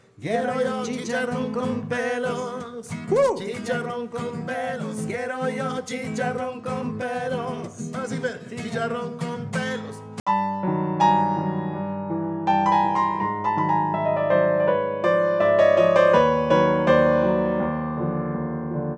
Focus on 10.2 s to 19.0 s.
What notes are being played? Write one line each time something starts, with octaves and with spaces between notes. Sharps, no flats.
G2 A5 B5
D#3 F#3
G2 G#5 A#5
D#3 F#3
G2
E3
G2 G5 A5
B5
G#5 A#5
E3
A#5 C6
G#2 A#5 C6
A5 B5
D#3 F#3 B5
G#5 A#5
G#2 E5
D#5
D5 E5
D#3 F#3 C5 D5
D5
G#2 B4 C#5
F3 C5 D5
G#2 D5 E5
C#5 D#5
F3 C#5 D#5
C5 D5
D#2 B4 C#5
D#3 F#3 B4 C#5
D#2 C5 D5
D#3 F#3
D#2
D3 F3
D#2
D3 F3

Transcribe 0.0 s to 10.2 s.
Quiero yo chicharrón con pelos, chicharrón con pelos, quiero yo chicharrón con pelos. Así ver, chicharrón con pelos,